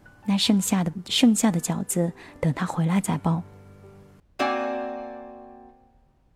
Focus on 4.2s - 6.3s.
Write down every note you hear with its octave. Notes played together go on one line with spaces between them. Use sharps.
A#3 C4 F#4 D5 F#5 G#5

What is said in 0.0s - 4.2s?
那剩下的剩下的饺子等他回来再包。”